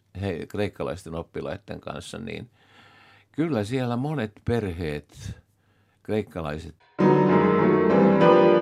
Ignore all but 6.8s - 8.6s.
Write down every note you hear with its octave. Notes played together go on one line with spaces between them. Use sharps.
D3 F#3 B3 D#4
F#2 D#3 G#3
D#3 F#3 A3
G2 E3 G3 C4
F3 A#3 D4 G4 B4